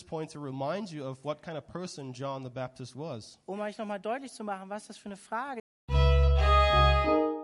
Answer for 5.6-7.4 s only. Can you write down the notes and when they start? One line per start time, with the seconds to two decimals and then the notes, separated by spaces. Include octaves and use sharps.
5.89 C#2 B4 E5
6.36 G#4 D#5
6.70 C#2 F#4
7.04 D#4 G#4 A#4